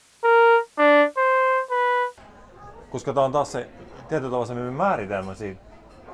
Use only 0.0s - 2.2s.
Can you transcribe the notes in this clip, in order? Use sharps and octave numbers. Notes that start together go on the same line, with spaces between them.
A#4
D4
C5
B4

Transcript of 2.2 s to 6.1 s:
koska tämä on taas se tietyllä tavalla se määritelmä siitä